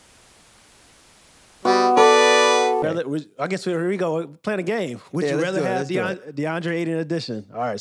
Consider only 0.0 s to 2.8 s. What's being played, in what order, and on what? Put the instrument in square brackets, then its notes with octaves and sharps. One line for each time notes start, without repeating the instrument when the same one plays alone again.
[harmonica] G3 [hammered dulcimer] B3 F#4
[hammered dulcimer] A4 B5 D6 [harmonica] B4 D5